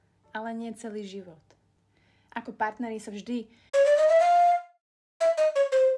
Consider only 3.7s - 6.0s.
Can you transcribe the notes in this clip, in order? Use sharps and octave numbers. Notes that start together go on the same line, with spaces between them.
C#5
D5
D#5
E5
F5
E5
D#5
C#5
C5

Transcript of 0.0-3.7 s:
ale nie celý život. Ako partneri sa vždy